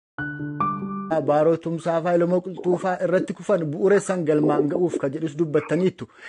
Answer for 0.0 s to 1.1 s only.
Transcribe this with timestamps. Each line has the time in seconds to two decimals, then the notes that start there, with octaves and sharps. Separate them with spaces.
0.18 D3 F#6
0.39 D3
0.60 G3 D6
0.81 G3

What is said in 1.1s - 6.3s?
Baaroo Tumsaa fa'aa Elamoo Qulxuufaa irratti kufan bu'uureessan galmaan ga'uuf kan jedhus dubbattaniittu